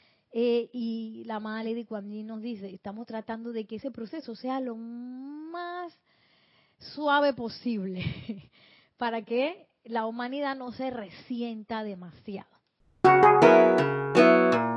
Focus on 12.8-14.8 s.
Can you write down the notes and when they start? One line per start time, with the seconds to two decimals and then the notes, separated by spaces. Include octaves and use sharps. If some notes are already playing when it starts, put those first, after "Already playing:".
13.05 C#3 F#4
13.23 G#4
13.42 F#3 B3 E4 A#4
13.78 C#3
14.15 F#3 B3 E4
14.52 A#2